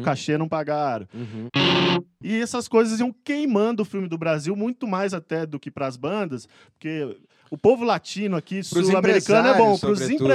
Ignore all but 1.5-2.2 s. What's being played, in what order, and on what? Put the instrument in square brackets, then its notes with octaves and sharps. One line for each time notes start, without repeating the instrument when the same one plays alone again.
[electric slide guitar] C#3
F#3
F3